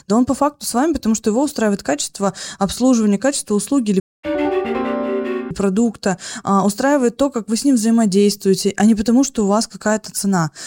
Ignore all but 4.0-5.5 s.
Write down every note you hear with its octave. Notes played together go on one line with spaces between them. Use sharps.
D4 D#4
F#4
D4
G4
F#4
A#3 G4
C4 F#4
D4 G4
G4
F#4